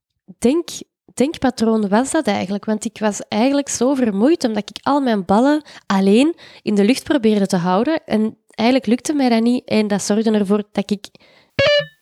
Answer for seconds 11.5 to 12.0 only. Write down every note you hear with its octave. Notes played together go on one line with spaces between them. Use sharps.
C#5
D5